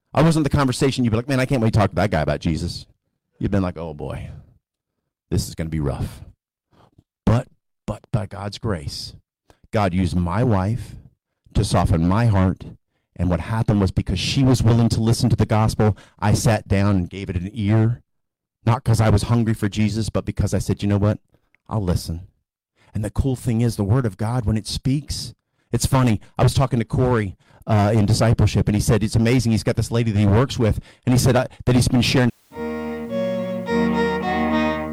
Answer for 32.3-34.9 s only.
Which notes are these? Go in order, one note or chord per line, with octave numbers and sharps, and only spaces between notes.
D#2 D#3 A#3 A#4
A#2 F#3 A#3 C#5
D#2 D#3 F#3 A#3 A#4
A#4
D#2 D#3 A#3 F#4
D#4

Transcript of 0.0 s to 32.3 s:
I wasn't the conversation you'd be like, man, I can't wait to talk to that guy about Jesus. You've been like, oh boy, this is going to be rough. But, but by God's grace, God used my wife to soften my heart and what happened was because she was willing to listen to the gospel, I sat down and gave it an ear. Not because I was hungry for Jesus, but because I said, you know what? I'll listen. And the cool thing is, the Word of God, when it speaks, it's funny. I was talking to Corey uh, in discipleship, and he said it's amazing. He's got this lady that he works with, and he said that he's been sharing